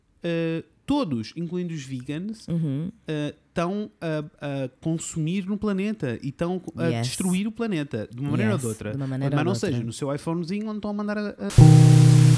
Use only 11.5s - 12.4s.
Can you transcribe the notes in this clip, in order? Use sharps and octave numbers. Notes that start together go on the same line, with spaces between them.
B2 D#3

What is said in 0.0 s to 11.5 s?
eh, todos, incluindo os vegans, Uhum. eh, estão a, a consumir no planeta e estão a Yes. destruir o planeta de uma maneira Yes, ou de outra. de uma maneira Mas ou não outra. seja no seu iPhonezinho onde estão a mandar a,